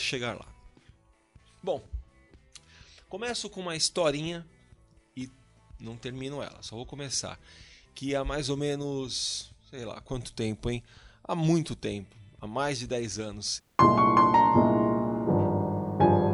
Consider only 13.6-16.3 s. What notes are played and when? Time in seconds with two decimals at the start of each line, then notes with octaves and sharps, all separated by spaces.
13.79 C2 A#2 G#3 E4 C6
13.97 C#6
14.17 C6
14.34 A#5
14.54 C2 A#2 G#3 E4
15.27 G#1 G2 F3 G#3
15.99 G#1 G2 F3 G#3 G#5